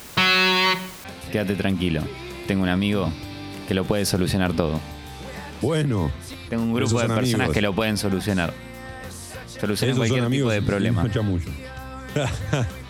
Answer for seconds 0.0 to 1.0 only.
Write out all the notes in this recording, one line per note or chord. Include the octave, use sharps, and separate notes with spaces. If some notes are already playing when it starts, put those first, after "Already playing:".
F#3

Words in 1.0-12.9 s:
Quédate tranquilo. Tengo un amigo que lo puede solucionar todo. Bueno, Tengo un grupo de son personas amigos. que lo pueden solucionar. Soluciona Esos cualquier tipo de problema.